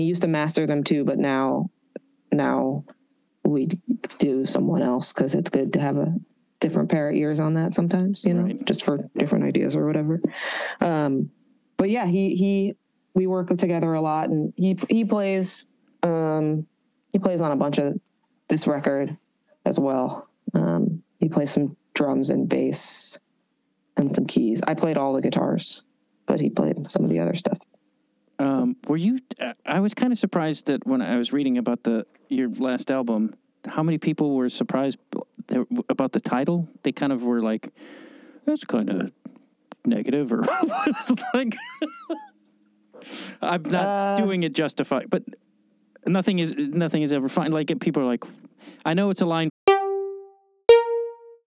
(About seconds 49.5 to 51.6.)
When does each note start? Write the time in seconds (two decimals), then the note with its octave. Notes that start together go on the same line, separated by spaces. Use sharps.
49.68 G4
50.69 A#4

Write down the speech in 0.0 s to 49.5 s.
used to master them too, but now, now we do someone else because it's good to have a different pair of ears on that sometimes, you know, Right. just for different ideas or whatever. Um, but yeah, he he we work together a lot, and he he plays um, he plays on a bunch of this record as well. Um, he plays some drums and bass and some keys. I played all the guitars, but he played some of the other stuff. Um, were you? I was kind of surprised that when I was reading about the your last album, how many people were surprised about the title? They kind of were like, "That's kind of negative," or like, I'm not doing it justified, but nothing is nothing is ever fine. Like people are like, I know it's a line